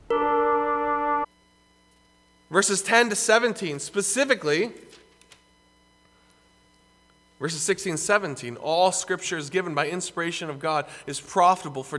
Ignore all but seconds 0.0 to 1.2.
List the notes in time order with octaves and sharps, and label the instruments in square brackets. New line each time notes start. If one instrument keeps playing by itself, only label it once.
[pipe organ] D4 [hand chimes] A#4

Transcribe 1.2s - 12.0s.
verses 10 to 17, specifically, Verses 16 and 17, all scripture is given by inspiration of God, is profitable for